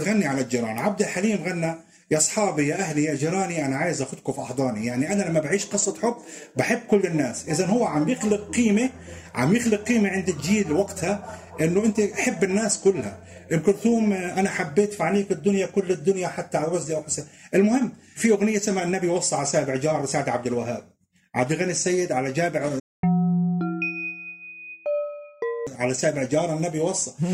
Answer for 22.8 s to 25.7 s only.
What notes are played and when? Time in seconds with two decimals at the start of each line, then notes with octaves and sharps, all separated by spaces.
23.03 F3
23.61 E4
23.82 D#7
24.86 D5
25.42 A#4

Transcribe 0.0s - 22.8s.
بتغني على الجيران. عبد الحليم غنى يا أصحابي يا أهلي يا جيراني أنا عايز أخذكم في أحضاني. يعني أنا لما بعيش قصة حب بحب كل الناس. اذا هو عم يخلق قيمة عم يخلق قيمة عند الجيل وقتها إنه أنت حب الناس كلها. ام كلثوم أنا حبيت فعنيك الدنيا كل الدنيا حتى عوزي أو حسن المهم في أغنية اسمها النبي وصى على سابع جار سعد عبد الوهاب. عبد الغني السيد على جابع